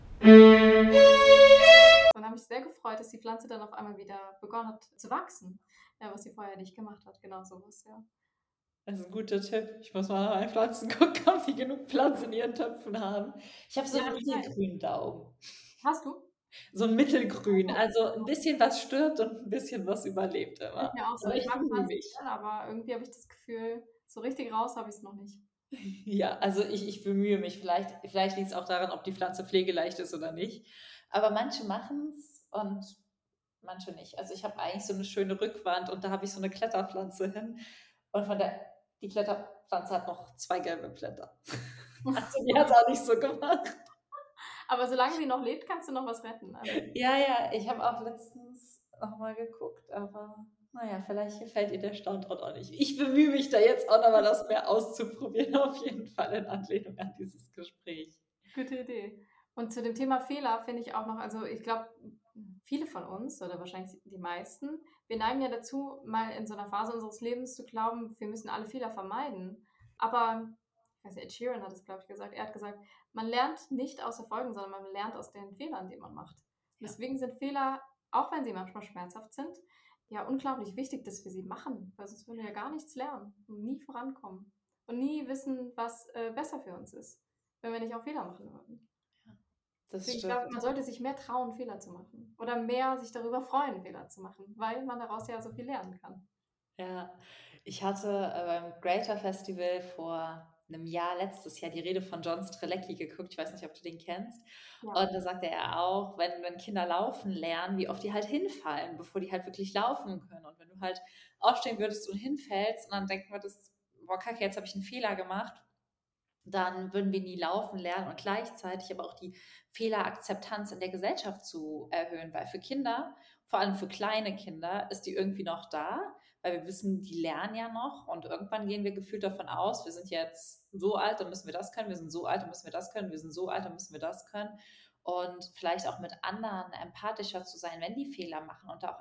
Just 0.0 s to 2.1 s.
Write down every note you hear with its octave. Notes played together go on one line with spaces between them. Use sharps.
A3
C#5
E5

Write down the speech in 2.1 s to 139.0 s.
Und habe mich sehr gefreut, dass die Pflanze dann auf einmal wieder begonnen hat zu wachsen, ja, was sie vorher nicht gemacht hat. Genau sowas, ja. Das ist ein guter Tipp. Ich muss mal nach meinen Pflanzen gucken, ob die genug Platz in ihren Töpfen haben. Ich habe so ja, einen mittelgrünen Daumen. Hast du? So ein mittelgrün. Also ein bisschen was stirbt und ein bisschen was überlebt immer. Ja, auch so. Ich, ich mag Pflanzen, aber irgendwie habe ich das Gefühl, so richtig raus habe ich es noch nicht. Ja, also ich, ich bemühe mich. Vielleicht, vielleicht liegt es auch daran, ob die Pflanze pflegeleicht ist oder nicht. Aber manche machen es und manche nicht. Also ich habe eigentlich so eine schöne Rückwand und da habe ich so eine Kletterpflanze hin. Und von der, die Kletterpflanze hat noch zwei gelbe Blätter. Also die hat es auch nicht so gemacht. Aber solange sie noch lebt, kannst du noch was retten. Also. Ja, ja, ich habe auch letztens nochmal geguckt, aber naja, vielleicht gefällt ihr der Standort auch nicht. Ich bemühe mich da jetzt auch nochmal, das mehr auszuprobieren, auf jeden Fall in Anlehnung an dieses Gespräch. Gute Idee. Und zu dem Thema Fehler finde ich auch noch, also ich glaube, viele von uns oder wahrscheinlich die meisten, wir neigen ja dazu, mal in so einer Phase unseres Lebens zu glauben, wir müssen alle Fehler vermeiden. Aber, ich weiß nicht, Ed Sheeran hat es, glaube ich, gesagt, er hat gesagt, man lernt nicht aus Erfolgen, sondern man lernt aus den Fehlern, die man macht. Ja. Deswegen sind Fehler, auch wenn sie manchmal schmerzhaft sind, ja unglaublich wichtig, dass wir sie machen, weil sonst würden wir ja gar nichts lernen und nie vorankommen und nie wissen, was äh, besser für uns ist, wenn wir nicht auch Fehler machen würden. Ja, Deswegen, ich glaube, man sollte sich mehr trauen, Fehler zu machen oder mehr sich darüber freuen, Fehler zu machen, weil man daraus ja so viel lernen kann. Ja, ich hatte äh, beim Greater Festival vor einem Jahr, letztes Jahr, die Rede von John Strelecki geguckt. Ich weiß nicht, ob du den kennst. Ja. Und da sagte er auch, wenn, wenn Kinder laufen lernen, wie oft die halt hinfallen, bevor die halt wirklich laufen können. Und wenn du halt aufstehen würdest und hinfällst und dann denken würdest, boah, kacke, jetzt habe ich einen Fehler gemacht, dann würden wir nie laufen lernen und gleichzeitig aber auch die Fehlerakzeptanz in der Gesellschaft zu erhöhen, weil für Kinder, vor allem für kleine Kinder, ist die irgendwie noch da, weil wir wissen, die lernen ja noch und irgendwann gehen wir gefühlt davon aus, wir sind jetzt so alt, dann müssen wir das können, wir sind so alt, dann müssen wir das können, wir sind so alt, dann müssen wir das können. Und vielleicht auch mit anderen empathischer zu sein, wenn die Fehler machen und da auch